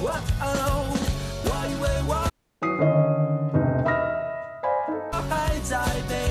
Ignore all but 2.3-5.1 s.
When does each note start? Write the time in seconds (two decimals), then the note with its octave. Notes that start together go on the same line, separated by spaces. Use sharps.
2.62 E3 F#3 D#6 C7
2.79 D3 D#3 C#4 D#5
3.54 E1 C3 D#4
3.85 D#5 E5 B5 D#6 F6 A#6
4.63 C5 D5 F5 G#5 B5
4.87 D#4 A4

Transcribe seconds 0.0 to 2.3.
我以为我